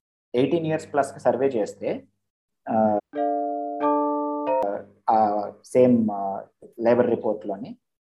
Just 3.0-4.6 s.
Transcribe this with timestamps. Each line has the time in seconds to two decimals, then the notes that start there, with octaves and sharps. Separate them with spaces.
3.13 D4 A4 D5 F5
3.81 D4 A4 D5 A5 D6
4.47 C5 E5 A#5